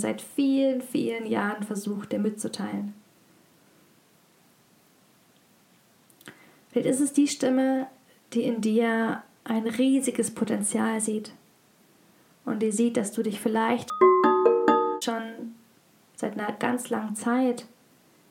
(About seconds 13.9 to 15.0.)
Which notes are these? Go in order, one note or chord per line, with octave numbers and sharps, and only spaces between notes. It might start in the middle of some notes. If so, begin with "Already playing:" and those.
Already playing: D#6
F#4
D#4 D#6
A#4
D#4 D#6